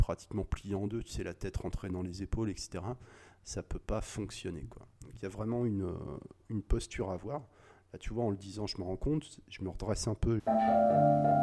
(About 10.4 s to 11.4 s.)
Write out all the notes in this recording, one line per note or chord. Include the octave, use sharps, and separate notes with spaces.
A3 E5 G5
D5 F5
D3 D5 F5
F5